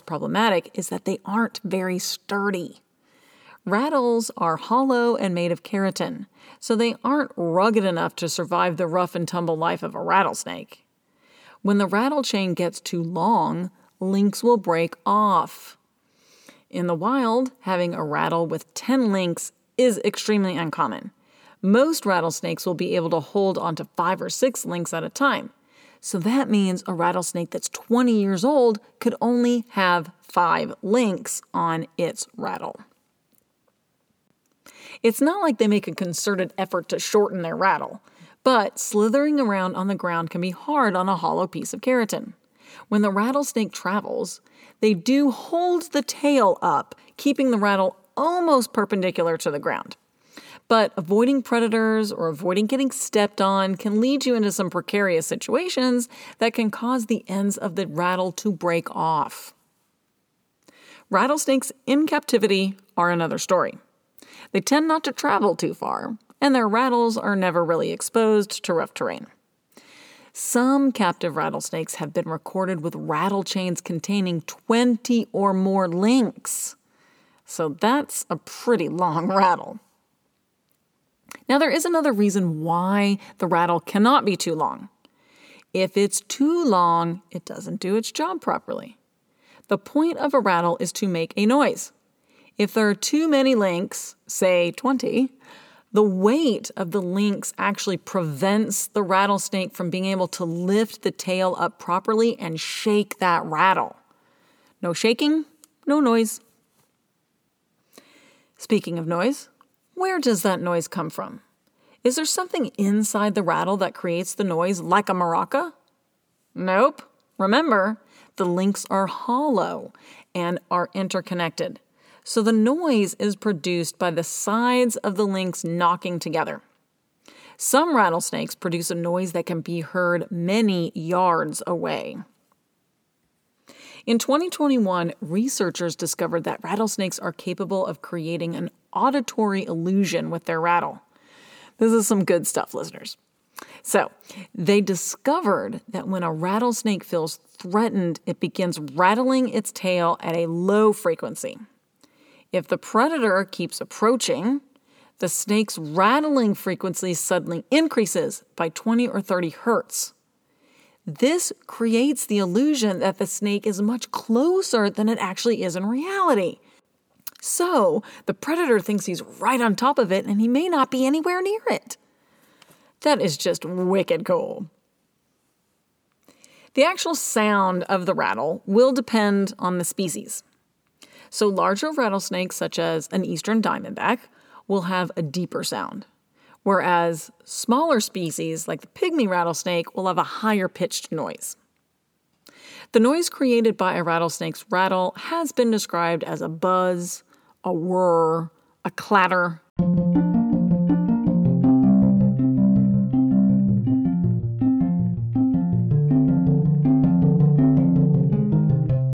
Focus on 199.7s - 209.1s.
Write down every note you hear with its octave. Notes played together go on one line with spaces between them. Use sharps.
F3
F3
D4
A#3
F3
F3
D4
A#3
F3
C3
C4
G3
C3
C3
C4
G3
C3
C3
C4
G3
C3
A#2
C4
F3
A#2
A#2
C4
F3
A#2
A#2
C4
F3
A#2
D3
C4
F3
D3
D3
C4
F3
D3
D3
C4
F3
D3
C3
G#3
D#3
C3
C3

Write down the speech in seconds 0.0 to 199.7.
problematic is that they aren't very sturdy. Rattles are hollow and made of keratin, so they aren't rugged enough to survive the rough and tumble life of a rattlesnake. When the rattle chain gets too long, links will break off. In the wild, having a rattle with 10 links is extremely uncommon. Most rattlesnakes will be able to hold onto five or six links at a time. So that means a rattlesnake that's 20 years old could only have five links on its rattle. It's not like they make a concerted effort to shorten their rattle, but slithering around on the ground can be hard on a hollow piece of keratin. When the rattlesnake travels, they do hold the tail up, keeping the rattle almost perpendicular to the ground. But avoiding predators or avoiding getting stepped on can lead you into some precarious situations that can cause the ends of the rattle to break off. Rattlesnakes in captivity are another story. They tend not to travel too far, and their rattles are never really exposed to rough terrain. Some captive rattlesnakes have been recorded with rattle chains containing 20 or more links. So that's a pretty long rattle. Now, there is another reason why the rattle cannot be too long. If it's too long, it doesn't do its job properly. The point of a rattle is to make a noise. If there are too many links, say 20, the weight of the links actually prevents the rattlesnake from being able to lift the tail up properly and shake that rattle. No shaking, no noise. Speaking of noise, where does that noise come from? Is there something inside the rattle that creates the noise like a maraca? Nope. Remember, the links are hollow and are interconnected. So the noise is produced by the sides of the links knocking together. Some rattlesnakes produce a noise that can be heard many yards away. In 2021, researchers discovered that rattlesnakes are capable of creating an auditory illusion with their rattle. This is some good stuff, listeners. So, they discovered that when a rattlesnake feels threatened, it begins rattling its tail at a low frequency. If the predator keeps approaching, the snake's rattling frequency suddenly increases by 20 or 30 hertz. This creates the illusion that the snake is much closer than it actually is in reality. So, the predator thinks he's right on top of it and he may not be anywhere near it. That is just wicked cool. The actual sound of the rattle will depend on the species. So, larger rattlesnakes, such as an eastern diamondback, will have a deeper sound whereas smaller species like the pygmy rattlesnake will have a higher pitched noise. The noise created by a rattlesnake's rattle has been described as a buzz, a whir, a clatter,